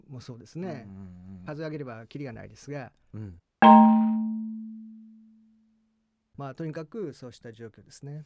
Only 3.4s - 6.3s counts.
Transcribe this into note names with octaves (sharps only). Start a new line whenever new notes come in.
A3 D#5 G5 A#5 C6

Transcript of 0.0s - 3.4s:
もそうですね、うん数上げればきりがないですが、うん。